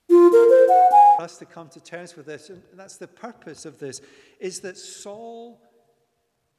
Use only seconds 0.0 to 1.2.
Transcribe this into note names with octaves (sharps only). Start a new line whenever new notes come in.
F4
A#4
C5
F#5
G#5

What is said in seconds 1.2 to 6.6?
us to come to terms with this, and that's the purpose of this, is that Saul